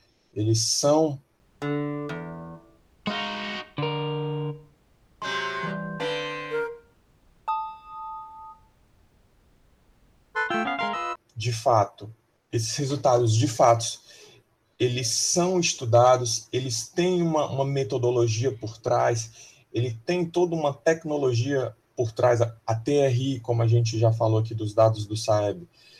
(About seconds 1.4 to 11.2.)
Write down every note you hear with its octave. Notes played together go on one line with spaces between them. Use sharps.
D3
E2
G#3 D#4 F#4 F5
D3 A#4
C3 F#3 G#3 C6 G6
E3 G3
D3 C4 B4 D5 F5 A5
A#4
A5 D#6
A4 B4 C6
A3 F4 G5 E6
B3 C#4 F5
G#3 A#4 F5 C6
F4 B4 D#5 E6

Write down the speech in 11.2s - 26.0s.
de fato, esses resultados, de fato, eles são estudados, eles têm uma, uma metodologia por trás, ele tem toda uma tecnologia por trás, a, TRI, como a gente já falou aqui dos dados do SAEB,